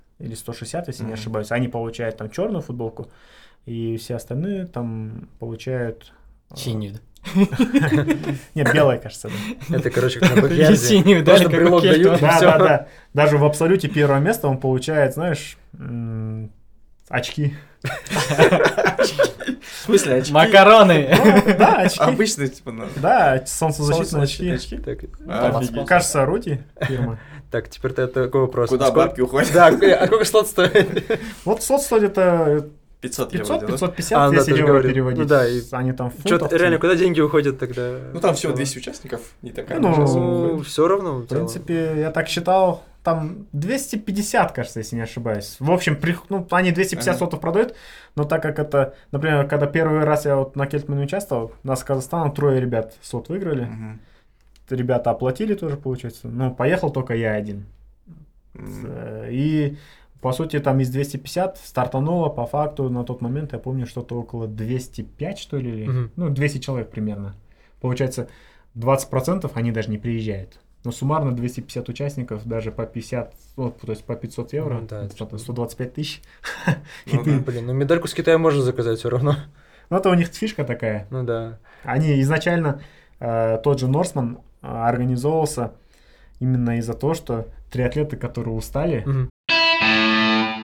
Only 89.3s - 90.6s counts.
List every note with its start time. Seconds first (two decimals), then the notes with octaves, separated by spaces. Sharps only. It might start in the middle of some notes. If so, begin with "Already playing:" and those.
89.50 E4
89.82 A2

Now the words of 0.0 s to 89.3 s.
или 160, если не ошибаюсь. Они получают там черную футболку, и все остальные там получают... э, Синюю. Нет, белая, кажется, да. Это, короче, как на. Синюю дали, как дают, Да, да, да. Даже в абсолюте первое место он получает, знаешь, очки. В смысле, очки? Макароны. Ну, Да, очки. Обычно, типа, на... Да, солнцезащитные очки. От Кажется, Рути фирма. так, теперь ты такой вопрос. Куда бабки уходят? Да, а сколько слот стоит? Вот сот стоит это 500 500, евро, да? 550, А, да, если ты же евро переводить. Ну да, и Они там в фунтах. реально, куда деньги уходят тогда? Ну, там всего 200 участников, не такая Ну, Ну, все равно. В принципе, я так считал, там 250, кажется, если не ошибаюсь. В общем, при- ну, они 250 Ага. сотов продают, но так как это, например, когда первый раз я вот на Кельтмане участвовал, у нас с Казахстана трое ребят сот выиграли. Мгм. Ребята оплатили тоже, получается. Но поехал только я один. Э, И, по сути, там из 250 стартануло по факту на тот момент, я помню, что-то около 205, что ли, Мгм. ну, 200 человек примерно. Получается, 20% они даже не приезжают. Но суммарно 250 участников, даже по 50, ну, то есть по 500 евро, Ну да, это что-то. 125 тысяч. Ну ты- да. Блин, ну медальку с Китая можно заказать все равно. Ну, это у них фишка такая. Ну да. Они изначально, э, тот же Норсман э, организовывался именно из-за того, что триатлеты, которые устали Мгм.